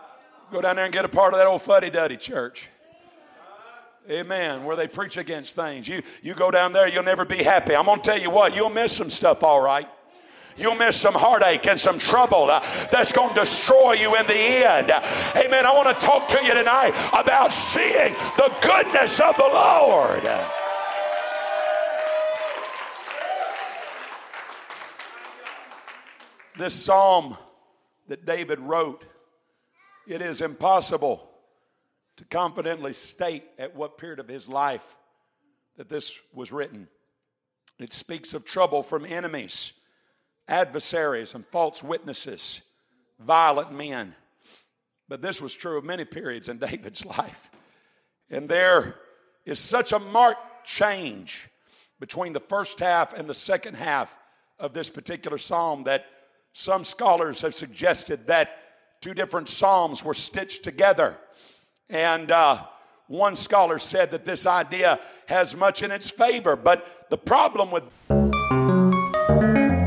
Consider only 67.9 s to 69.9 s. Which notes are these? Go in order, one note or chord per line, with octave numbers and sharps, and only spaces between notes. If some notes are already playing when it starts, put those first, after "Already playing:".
C#2
D6
C3
F#3
C#6
D#5
D2
A3
C#4
F2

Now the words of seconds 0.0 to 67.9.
Go down there and get a part of that old fuddy duddy church. Amen. Where they preach against things. You, you go down there, you'll never be happy. I'm going to tell you what, you'll miss some stuff, all right. You'll miss some heartache and some trouble uh, that's going to destroy you in the end. Amen. I want to talk to you tonight about seeing the goodness of the Lord. This psalm that David wrote, it is impossible to confidently state at what period of his life that this was written. It speaks of trouble from enemies, adversaries, and false witnesses, violent men. But this was true of many periods in David's life. And there is such a marked change between the first half and the second half of this particular psalm that some scholars have suggested that two different psalms were stitched together. And uh, one scholar said that this idea has much in its favor, but the problem with